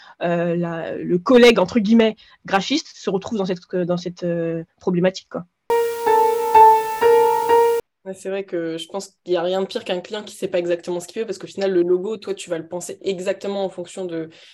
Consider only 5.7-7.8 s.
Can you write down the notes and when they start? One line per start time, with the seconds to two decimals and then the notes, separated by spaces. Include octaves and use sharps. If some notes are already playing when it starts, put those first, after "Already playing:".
Already playing: A#4 A#5
6.06 A4 A5
6.54 A4 A5
7.01 A#4 A#5
7.49 A#4 A#5